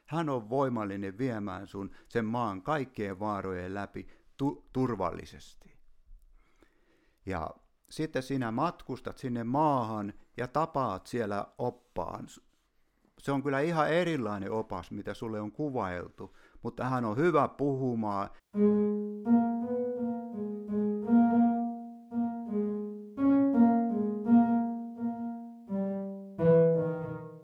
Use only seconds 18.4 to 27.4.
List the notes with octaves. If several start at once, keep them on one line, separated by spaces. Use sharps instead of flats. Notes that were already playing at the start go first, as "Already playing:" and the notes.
G#3
A#3
B3
A#3
G#3
G#3
A#3
A#3
G#3
C#4
A#3
G#3
A#3
A#3
G3
E3
D#3